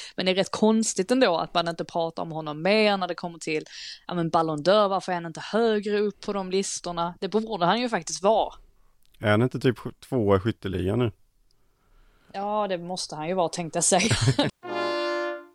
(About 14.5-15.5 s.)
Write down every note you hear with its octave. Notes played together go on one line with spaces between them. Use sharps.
B2 G#3 D4 F4